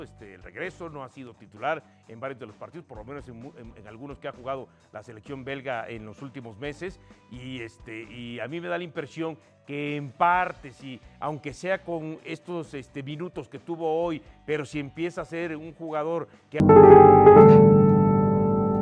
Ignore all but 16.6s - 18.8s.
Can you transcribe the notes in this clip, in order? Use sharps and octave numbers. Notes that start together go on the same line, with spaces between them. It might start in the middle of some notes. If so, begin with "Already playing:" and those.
Already playing: G1 G2 D#3
A4
G#4
G4
G#4
G#4
A1 G2 D3 A4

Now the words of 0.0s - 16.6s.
este, el regreso, no ha sido titular en varios de los partidos, por lo menos en, algunos que ha jugado la selección belga en los últimos meses, y, este, y a mí me da la impresión que en parte, si, aunque sea con estos este, minutos que tuvo hoy, pero si empieza a ser un jugador que